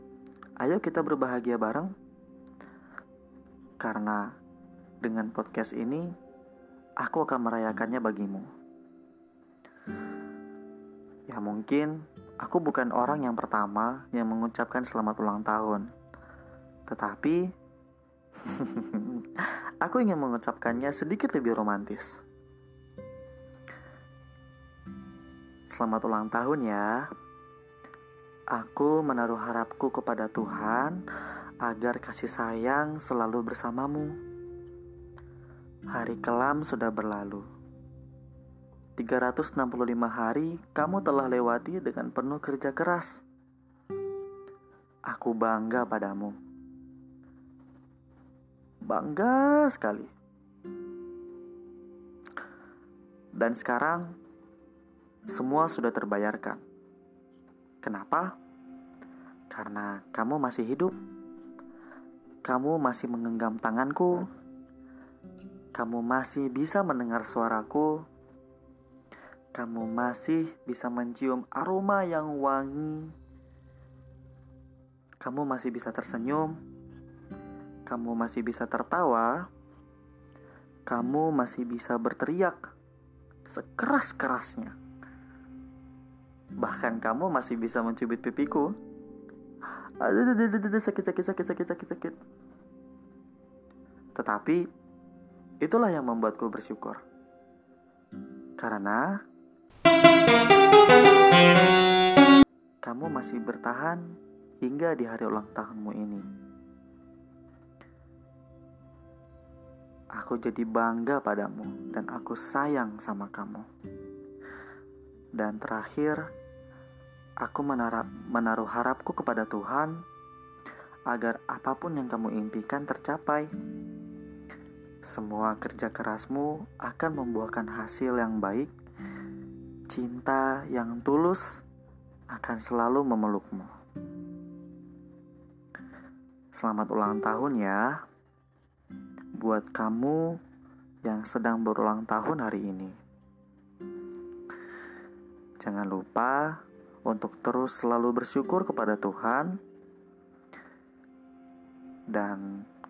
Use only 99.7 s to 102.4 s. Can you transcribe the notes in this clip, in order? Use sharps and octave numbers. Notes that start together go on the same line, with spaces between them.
E4
E4
A#3
G4
G#4
B3
G4
F3
F#3
C#4